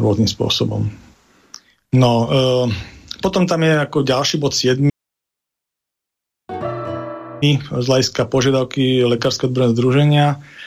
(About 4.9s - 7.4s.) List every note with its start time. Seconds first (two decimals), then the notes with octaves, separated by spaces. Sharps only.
6.49 A#3 D#4 F#4 A4
6.61 B1 F4 D5 E5
6.85 B2 E4 B4